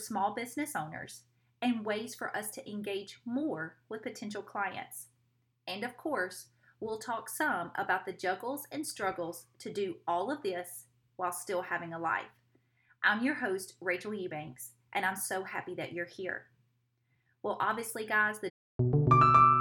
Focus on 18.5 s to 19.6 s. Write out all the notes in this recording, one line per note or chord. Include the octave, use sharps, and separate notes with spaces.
B2
D3
B2 D6
E6
D6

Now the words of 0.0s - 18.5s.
small business owners and ways for us to engage more with potential clients. And of course, we'll talk some about the juggles and struggles to do all of this while still having a life. I'm your host, Rachel Eubanks, and I'm so happy that you're here. Well, obviously, guys, the